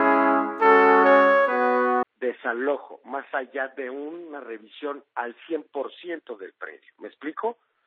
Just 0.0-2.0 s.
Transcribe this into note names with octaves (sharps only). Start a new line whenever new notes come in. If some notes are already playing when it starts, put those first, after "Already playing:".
Already playing: G#3 C#4 E4 G#4
G#3 C#4 F#4 A4
C#5
B3 F#4 B4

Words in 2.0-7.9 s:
desalojo, más allá de una revisión al 100% del predio. ¿Me explico?